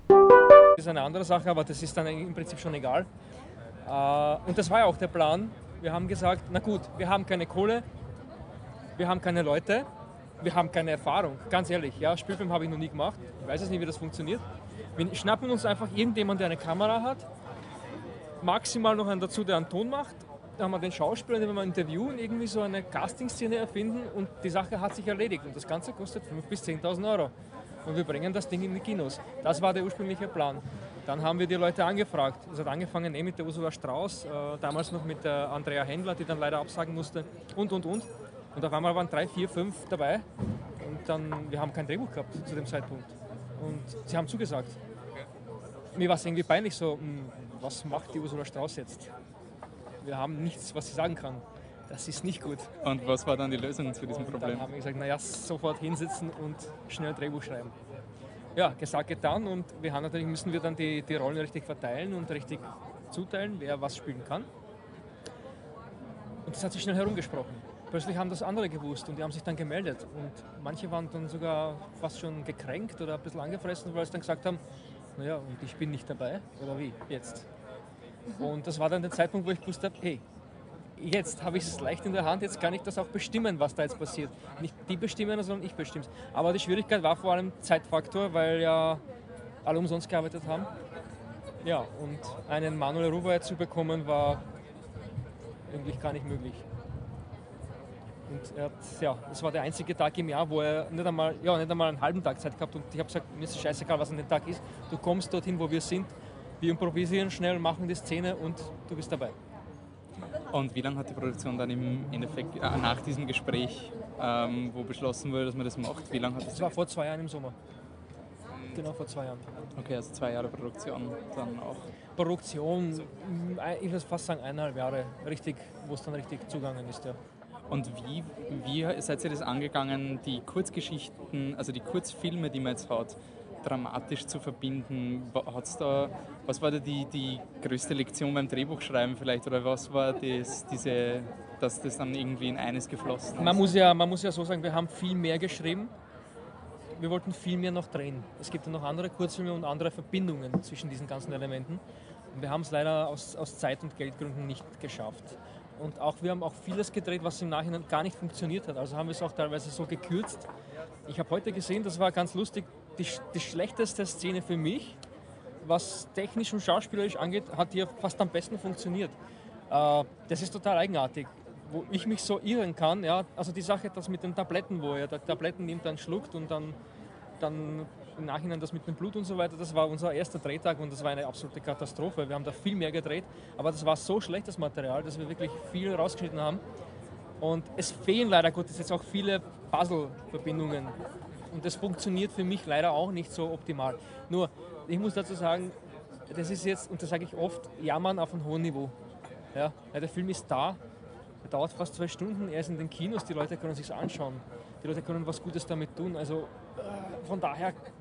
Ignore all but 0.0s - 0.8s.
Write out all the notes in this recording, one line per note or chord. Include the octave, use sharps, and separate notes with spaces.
G4
B4
D5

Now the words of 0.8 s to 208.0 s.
ist eine andere Sache, aber das ist dann im Prinzip schon egal. Äh, und das war ja auch der Plan. Wir haben gesagt, na gut, wir haben keine Kohle, wir haben keine Leute, wir haben keine Erfahrung. Ganz ehrlich, ja, Spielfilm habe ich noch nie gemacht. Ich weiß jetzt nicht, wie das funktioniert. Wir schnappen uns einfach irgendjemanden, der eine Kamera hat, maximal noch einen dazu, der einen Ton macht. Da haben wir den Schauspieler, den wir mal interviewen, irgendwie so eine Casting-Szene erfinden und die Sache hat sich erledigt. Und das Ganze kostet 5.000 bis 10.000 Euro. Und wir bringen das Ding in die Kinos. Das war der ursprüngliche Plan. Dann haben wir die Leute angefragt. Es hat angefangen eh mit der Ursula Strauß, äh, damals noch mit der Andrea Händler, die dann leider absagen musste und, und, und. Und auf einmal waren drei, vier, fünf dabei. Und dann, wir haben kein Drehbuch gehabt zu dem Zeitpunkt. Und sie haben zugesagt. Mir war es irgendwie peinlich so, hm, was macht die Ursula Strauß jetzt? Wir haben nichts, was sie sagen kann. Das ist nicht gut. Und was war dann die Lösung zu diesem und Problem? Dann haben wir gesagt, naja, sofort hinsitzen und schnell Drehbuch schreiben ja, gesagt, getan und wir haben natürlich müssen wir dann die, die Rollen richtig verteilen und richtig zuteilen, wer was spielen kann. Und das hat sich schnell herumgesprochen. Plötzlich haben das andere gewusst und die haben sich dann gemeldet. Und manche waren dann sogar fast schon gekränkt oder ein bisschen angefressen, weil sie dann gesagt haben, naja, und ich bin nicht dabei, oder wie, jetzt. Und das war dann der Zeitpunkt, wo ich gewusst habe, hey, jetzt habe ich es leicht in der Hand, jetzt kann ich das auch bestimmen, was da jetzt passiert. Nicht die bestimmen, sondern ich bestimme es. Aber die Schwierigkeit war vor allem Zeitfaktor, weil ja alle umsonst gearbeitet haben. Ja, und einen Manuel Ruber zu bekommen, war eigentlich gar nicht möglich. Und er hat, ja, das war der einzige Tag im Jahr, wo er nicht einmal, ja, nicht einmal einen halben Tag Zeit gehabt und ich habe gesagt, mir ist scheißegal, was an dem Tag ist. Du kommst dorthin, wo wir sind, wir improvisieren schnell, machen die Szene und du bist dabei. Und wie lange hat die Produktion dann im Endeffekt äh, nach diesem Gespräch, ähm, wo beschlossen wurde, dass man das macht, wie lange hat das? Das war vor zwei Jahren im Sommer. Genau, vor zwei Jahren. Okay, also zwei Jahre Produktion dann auch. Produktion, ich würde fast sagen eineinhalb Jahre, richtig, wo es dann richtig zugangen ist, ja. Und wie, wie seid ihr das angegangen, die Kurzgeschichten, also die Kurzfilme, die man jetzt hat, dramatisch zu verbinden. Hat's da, was war da die, die größte Lektion beim Drehbuchschreiben vielleicht oder was war das, diese, dass das dann irgendwie in eines geflossen ist? Man muss, ja, man muss ja so sagen, wir haben viel mehr geschrieben. Wir wollten viel mehr noch drehen. Es gibt ja noch andere Kurzfilme und andere Verbindungen zwischen diesen ganzen Elementen. Und wir haben es leider aus, aus Zeit- und Geldgründen nicht geschafft. Und auch, wir haben auch vieles gedreht, was im Nachhinein gar nicht funktioniert hat. Also haben wir es auch teilweise so gekürzt. Ich habe heute gesehen, das war ganz lustig, die, die schlechteste Szene für mich, was technisch und schauspielerisch angeht, hat hier fast am besten funktioniert. Äh, das ist total eigenartig, wo ich mich so irren kann. Ja, also die Sache, das mit den Tabletten, wo er die Tabletten nimmt, dann schluckt und dann, dann im Nachhinein das mit dem Blut und so weiter, das war unser erster Drehtag und das war eine absolute Katastrophe. Wir haben da viel mehr gedreht, aber das war so schlecht, das Material, dass wir wirklich viel rausgeschnitten haben. Und es fehlen leider Gottes jetzt auch viele Puzzle-Verbindungen. Und das funktioniert für mich leider auch nicht so optimal. Nur, ich muss dazu sagen, das ist jetzt, und das sage ich oft, Jammern auf einem hohen Niveau. Ja, der Film ist da, er dauert fast zwei Stunden, er ist in den Kinos, die Leute können sich anschauen. Die Leute können was Gutes damit tun. Also äh, von daher